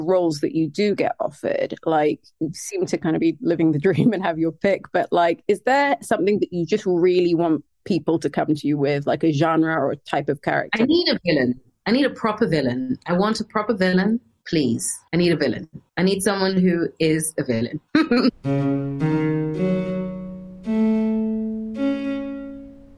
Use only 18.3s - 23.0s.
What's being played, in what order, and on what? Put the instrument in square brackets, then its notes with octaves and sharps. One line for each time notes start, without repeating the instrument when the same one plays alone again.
[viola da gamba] C#3
D#3
F#3
A3
C#4